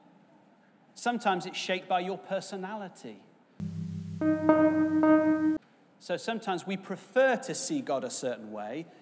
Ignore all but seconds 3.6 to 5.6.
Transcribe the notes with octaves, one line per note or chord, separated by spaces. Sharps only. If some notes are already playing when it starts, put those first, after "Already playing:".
Already playing: G2 E3 G3
D#4
D#4
D#4